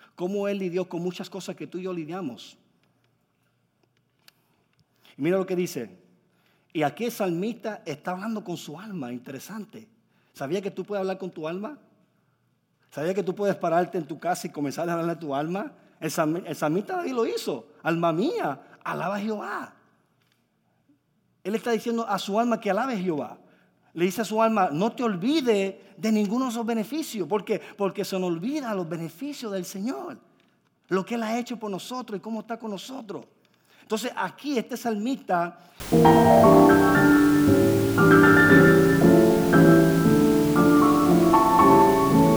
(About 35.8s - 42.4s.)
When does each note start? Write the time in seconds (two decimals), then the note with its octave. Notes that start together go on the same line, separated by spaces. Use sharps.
35.92 E3 A#3 E4
36.05 G5 A#5
36.17 E5 G5
36.30 D5 F5
36.43 E3 G3 D4 A5 C#6
36.69 E6 G6
36.95 D3 G3 D4 F6 A6
37.46 A2 G3 C#4 E4
37.98 E3 G3 D4 D6 F6
38.11 E6 G6
38.23 F6 A6
38.37 F6 A6
38.49 C#3 E3 G3 C#4 F6 A6
39.01 F3 A3 C#4 E4
39.52 E3 G3 C#4 E4 E6 G6
40.04 D3 A3 E4
40.56 F3 A3 D4 D6 F6
40.82 C#6 E6
41.08 F3 C#4 E4
41.33 A5 C#6
41.59 C#3 G3 C#4 E4 A5 C#6
42.11 E3 A3 C#4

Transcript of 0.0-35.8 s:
cómo él lidió con muchas cosas que tú y yo lidiamos. Y mira lo que dice Y aquí el salmista está hablando con su alma, interesante. ¿Sabía que tú puedes hablar con tu alma? ¿Sabía que tú puedes pararte en tu casa y comenzar a hablarle a tu alma? El, salmista David lo hizo. Alma mía, alaba a Jehová. Él está diciendo a su alma que alabe a Jehová. Le dice a su alma, no te olvides de ninguno de esos beneficios. ¿Por qué? Porque se nos olvida los beneficios del Señor. Lo que Él ha hecho por nosotros y cómo está con nosotros. Entonces aquí este salmista